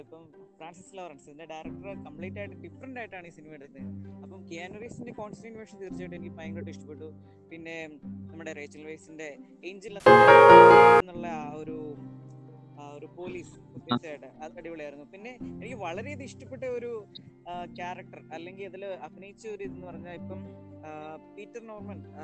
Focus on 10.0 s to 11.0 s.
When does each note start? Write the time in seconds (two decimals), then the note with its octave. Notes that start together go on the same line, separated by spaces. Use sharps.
10.06 A#2 G#4 C5
10.27 A#4 C#5
10.49 F3 A#4
10.71 G#4